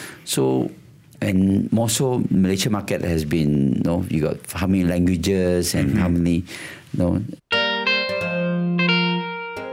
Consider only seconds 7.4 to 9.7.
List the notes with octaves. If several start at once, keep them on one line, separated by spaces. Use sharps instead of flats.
G3 A#3 A#4
C5
G3
F3 G#3
C5
A#4
G#3 C4